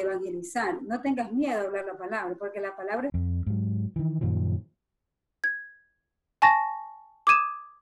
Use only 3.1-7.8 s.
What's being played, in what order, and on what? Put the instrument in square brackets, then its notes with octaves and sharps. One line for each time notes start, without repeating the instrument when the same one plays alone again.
[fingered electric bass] F2
G#2 F#3
D#3 E3
F#2 A#2 D#3 F3
[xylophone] G#6
G#5 A5 C#6 A6 A#6
D6 D#6 G#6 D#7 E7